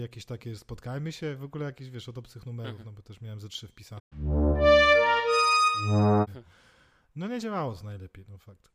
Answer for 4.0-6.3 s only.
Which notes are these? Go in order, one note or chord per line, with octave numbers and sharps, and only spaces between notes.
D2
D5
A#4
D#6
G#2